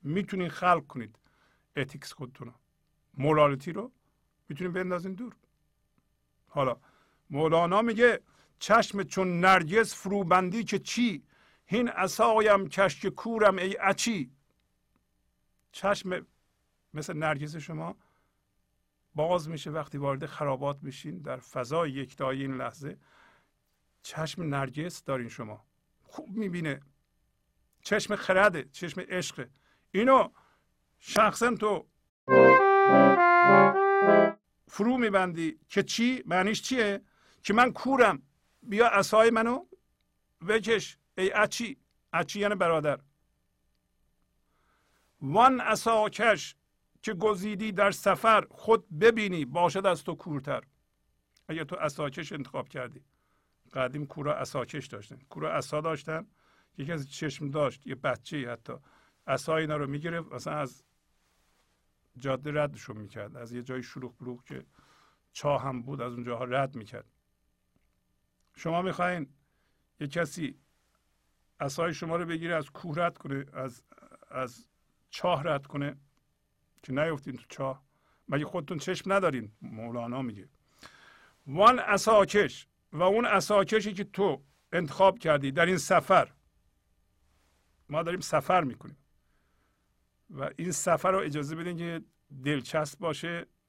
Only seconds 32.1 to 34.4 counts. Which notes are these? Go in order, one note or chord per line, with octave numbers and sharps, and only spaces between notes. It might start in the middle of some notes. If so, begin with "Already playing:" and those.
C3 G3 A#3 E4 C5
G4
C3 G3 C#4 E4
F4
C#3 G3 C#4
G4
F3 G#3 E4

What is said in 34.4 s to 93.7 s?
فرو میبندی که چی؟ معنیش چیه؟ که من کورم. بیا اسای منو بکش. ای اچی. اچی یعنی برادر. وان اساکش که گزیدی در سفر خود ببینی باشد از تو کورتر. اگر تو اساکش انتخاب کردی. قدیم کورا اساکش داشتن. کورا اسا داشتن. یکی از چشم داشت یه بچه حتی. اسا اینا رو می‌گرفت مثلا از جاده ردشون می‌کرد. از یه جای شلوغ بلوغ که چاه هم بود از اونجاها رد می‌کرد. شما می‌خواین یه کسی اسای شما رو بگیره از کوه رد کنه از از چاه رد کنه. که نیفتین تو چاه. مگه خودتون چشم ندارین؟ مولانا میگه. وان اساکش و اون اساکشی که تو انتخاب کردی در این سفر ما داریم سفر می‌کنیم. و این سفر رو اجازه بدین که دلچسب باشه